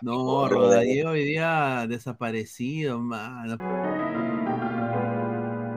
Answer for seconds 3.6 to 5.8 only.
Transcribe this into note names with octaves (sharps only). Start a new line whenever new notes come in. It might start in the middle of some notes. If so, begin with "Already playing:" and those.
Already playing: F#3 B3 C#4 G#4 B4 C#5
C4 A4
D3 D#4 D#5
A#3 E4 E5
C3 F4 F5
A3
B2 G4 G5
A#3 F4 F5
A#2 F4 F5
G#3 B3 B4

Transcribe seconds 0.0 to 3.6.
No, Rodallega hoy día desaparecido, man.